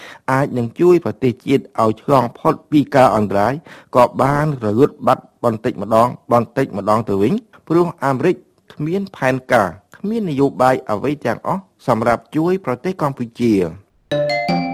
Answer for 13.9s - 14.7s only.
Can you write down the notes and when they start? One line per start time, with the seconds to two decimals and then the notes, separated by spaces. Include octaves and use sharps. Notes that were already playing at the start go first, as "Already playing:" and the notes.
14.11 D3 D5
14.30 F5
14.48 F3 C4 G5